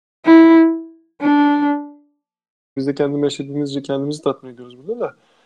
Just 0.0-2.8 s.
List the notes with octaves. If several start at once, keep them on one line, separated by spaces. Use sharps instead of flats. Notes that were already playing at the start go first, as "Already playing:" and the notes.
E4
D4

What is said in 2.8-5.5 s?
Biz de kendimiz yaşadığımızca kendimizi tatmin ediyoruz burada da.